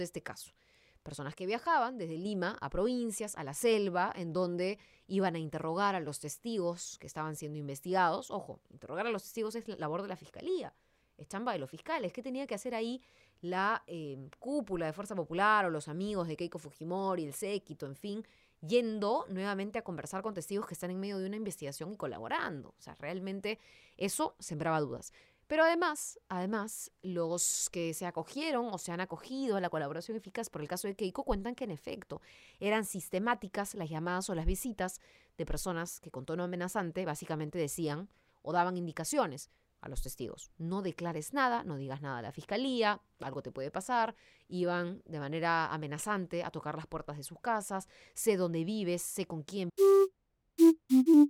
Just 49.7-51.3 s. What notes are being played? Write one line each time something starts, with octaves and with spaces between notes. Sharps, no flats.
G4
E4
C4
E4
D4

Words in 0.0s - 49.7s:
este caso personas que viajaban desde Lima a provincias, a la selva, en donde iban a interrogar a los testigos que estaban siendo investigados. Ojo, interrogar a los testigos es labor de la fiscalía, es chamba de los fiscales. ¿Qué tenía que hacer ahí la eh, cúpula de Fuerza Popular o los amigos de Keiko Fujimori, el séquito, en fin? yendo nuevamente a conversar con testigos que están en medio de una investigación y colaborando. O sea, realmente eso sembraba dudas. Pero además, además, los que se acogieron o se han acogido a la colaboración eficaz por el caso de Keiko cuentan que en efecto eran sistemáticas las llamadas o las visitas de personas que con tono amenazante básicamente decían o daban indicaciones a los testigos. No declares nada, no digas nada a la fiscalía, algo te puede pasar. Iban de manera amenazante a tocar las puertas de sus casas, sé dónde vives, sé con quién